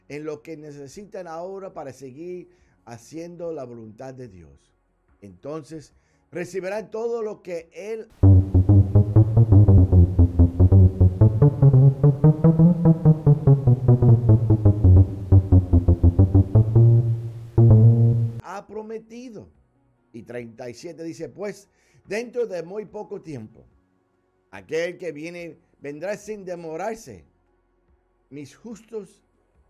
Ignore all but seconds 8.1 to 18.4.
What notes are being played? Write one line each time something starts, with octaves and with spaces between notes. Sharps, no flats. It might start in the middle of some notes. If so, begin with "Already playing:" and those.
G2
F#2
F#2
G#2
G2
G#2
A2
A#2
G2
G#2
G2
F#2
F#2
F2
F2
F2
F#2
G2
F#2
F#2
A2
D3
C#3
C3
C#3
D3
D#3
E3
E3
F3
E3
D#3
D3
C#3
B2
B2
B2
A#2
A2
A2
G#2
F#2
G2
G2
F#2
F2
F2
F2
G2
G2
A2
A#2
A#2
A2
A#2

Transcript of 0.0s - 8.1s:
en lo que necesitan ahora para seguir haciendo la voluntad de Dios. Entonces recibirán todo lo que Él